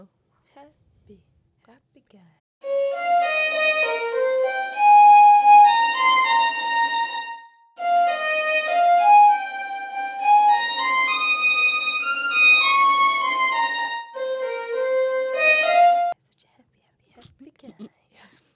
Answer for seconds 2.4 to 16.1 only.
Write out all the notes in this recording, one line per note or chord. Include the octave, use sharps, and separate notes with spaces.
C#5
F5
D#5
D#5
A#4
C5
G5
G#5
G#5
A#5
C6
A#5
A#5
F5
D#5
F5
G#5
G5
G5
G#5
A#5
C6
D#6
F6
D#6
C#6
C6
A#5
C5
A#4
C5
D#5
F5